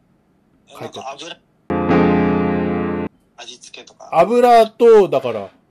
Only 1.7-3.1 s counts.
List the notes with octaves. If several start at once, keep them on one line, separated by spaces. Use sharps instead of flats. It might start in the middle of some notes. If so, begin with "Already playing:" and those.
Already playing: F2 D3 F3 G#3 C4
F2 D3 F3 G#3 C4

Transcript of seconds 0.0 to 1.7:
な。なんか油、